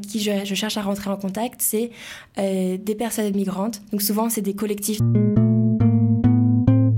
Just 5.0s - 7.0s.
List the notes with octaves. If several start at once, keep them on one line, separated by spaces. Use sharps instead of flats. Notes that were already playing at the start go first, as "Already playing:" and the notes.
Already playing: A#2
G#3
A#2 A3
A2 A#3
A2 B3
A2 C4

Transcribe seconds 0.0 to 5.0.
qui je, cherche à rentrer en contact, c'est euh, des personnes migrantes. Donc souvent c'est des collectifs